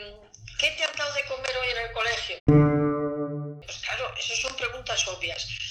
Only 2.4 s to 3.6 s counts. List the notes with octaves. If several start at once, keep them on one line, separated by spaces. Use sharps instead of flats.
D3